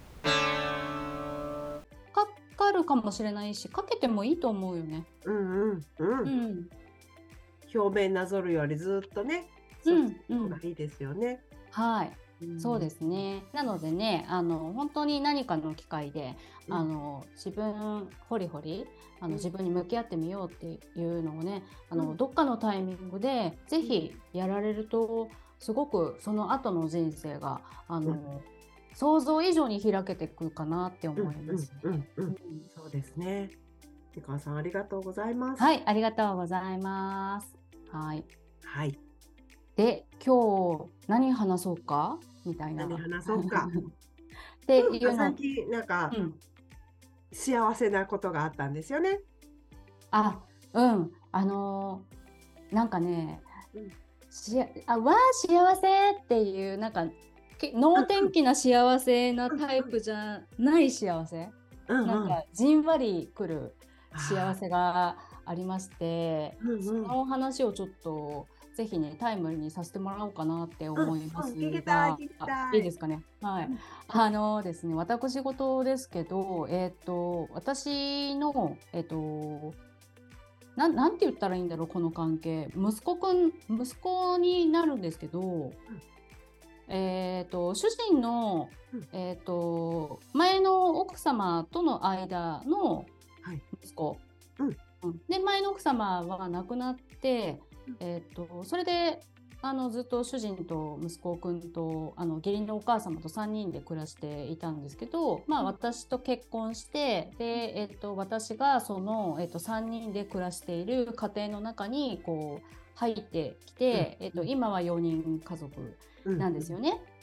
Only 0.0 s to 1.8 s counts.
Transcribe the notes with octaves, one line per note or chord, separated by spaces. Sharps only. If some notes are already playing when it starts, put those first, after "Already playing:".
D3 A3 C#4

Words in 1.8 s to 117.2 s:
かかるかもしれないしかけてもいいと思うよね。うんうんう。うんん、表面なぞるよりずっとね、うんそうした方がいいですよね。はいんそうですね。なのでね、あの本当に何かの機会で、うんあの自分掘り掘り、あうんの自分に向き合ってみようっていうのをね、あの、うんどっかのタイミングでぜひやられると、すごくその後の人生があの、想像以上に開けていくかなって思います、うんうんうんうんそうですね。みかんさんありがとうございます。はい、ありがとうございます。はい。はい。で、今日何話そうか？みたいな。何話そうか？っていうの。なんかうん。幸せなことがあったんですよね。あ、うん、あのーなんかね、うん。しあわあ幸せっていうなんかけ能天気な幸せなタイプじゃない幸せ、うん。なんかじんわりくる幸せがありまして、うんうんその話をちょっとぜひねタイムリーにさせてもらおうかなって思いますうんうんいいあいいですかね？はい。うんあのですね、私事ですけど、えっ、と、私の、えっ、と、なん、なんて言ったらいいんだろう、この関係。息子くん、息子になるんですけど、えっ、と、主人のうん、えっ、と、前の奥様との間のはい息子。うん。うんで、前の奥様は亡くなって、うん。えっ、と、それで、あのずっと主人と息子くんとあの義理のお母様と3人で暮らしていたんですけど、まあ、私と結婚してで、えっと、私がその、えっと、3人で暮らしている家庭の中にこう入ってきて、えっと、今は4人家族なんですよね。